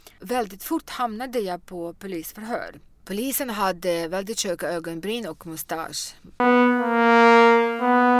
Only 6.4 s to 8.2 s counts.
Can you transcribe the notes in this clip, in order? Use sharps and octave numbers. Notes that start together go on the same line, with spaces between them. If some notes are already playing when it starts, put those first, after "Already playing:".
Already playing: B3
A#3
B3